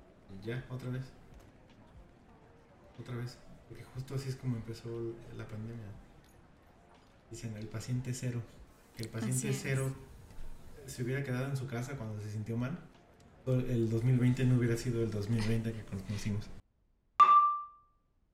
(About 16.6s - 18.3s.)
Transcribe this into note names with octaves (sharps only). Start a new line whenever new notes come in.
D6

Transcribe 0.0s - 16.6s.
Ya, otra vez. Otra vez. Porque justo así es como empezó la pandemia. Dicen el paciente cero. Que el paciente cero se hubiera quedado en su casa cuando se sintió mal. El 2020 no hubiera sido el 2020 que conocimos.